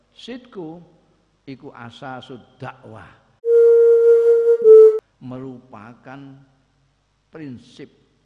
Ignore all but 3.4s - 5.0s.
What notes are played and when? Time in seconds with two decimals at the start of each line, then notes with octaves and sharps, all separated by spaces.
3.45 A#4
4.63 A4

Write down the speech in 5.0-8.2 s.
merupakan prinsip